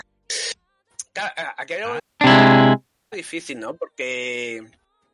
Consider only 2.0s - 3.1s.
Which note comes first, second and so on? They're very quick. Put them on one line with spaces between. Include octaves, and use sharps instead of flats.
D4 C3 E4 G#3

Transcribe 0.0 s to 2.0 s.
Claro, aquí hay algo ah.